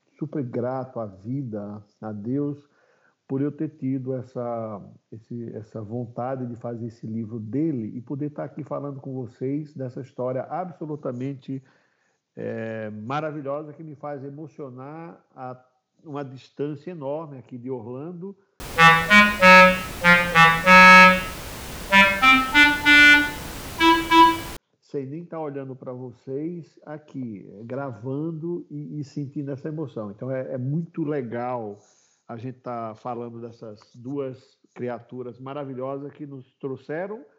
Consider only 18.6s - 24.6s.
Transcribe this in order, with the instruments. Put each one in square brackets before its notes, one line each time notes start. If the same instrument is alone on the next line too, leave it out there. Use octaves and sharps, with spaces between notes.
[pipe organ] E3
G#3
F#3
F3
E3
F#3
G3
C4
D4
D4
E4
E4